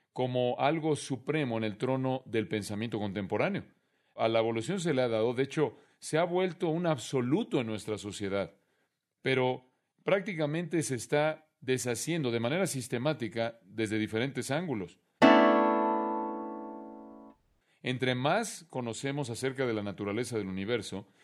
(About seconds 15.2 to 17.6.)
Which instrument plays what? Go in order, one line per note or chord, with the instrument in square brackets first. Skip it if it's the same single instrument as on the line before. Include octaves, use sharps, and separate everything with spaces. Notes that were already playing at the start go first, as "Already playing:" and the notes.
[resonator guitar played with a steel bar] A3 B3 C#4 D4 E4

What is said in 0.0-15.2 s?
como algo supremo en el trono del pensamiento contemporáneo. A la evolución se le ha dado, de hecho, se ha vuelto un absoluto en nuestra sociedad, pero prácticamente se está deshaciendo de manera sistemática desde diferentes ángulos.